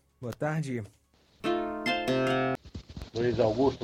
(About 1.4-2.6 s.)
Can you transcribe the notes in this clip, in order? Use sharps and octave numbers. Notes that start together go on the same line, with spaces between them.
A3 D#4 F4
C5 F5 A5 C6
C3
F5 F#5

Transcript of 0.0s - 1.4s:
boa tarde.